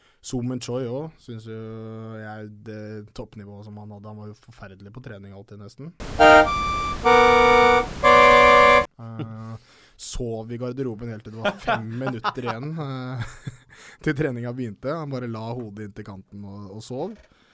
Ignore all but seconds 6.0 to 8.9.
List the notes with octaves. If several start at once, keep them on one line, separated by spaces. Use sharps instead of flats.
D#4 A#4 F5 G5 F6
D6
B3 A#4 F#5 D6
B3 C#5 D5 C6 D6